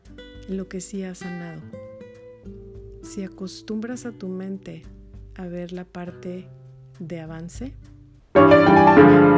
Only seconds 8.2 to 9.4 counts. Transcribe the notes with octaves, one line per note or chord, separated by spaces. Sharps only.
G2 E3 G3 C#5
D5
G2 E3 G3 G5
G#5
A5
G2 D3 F3 G#3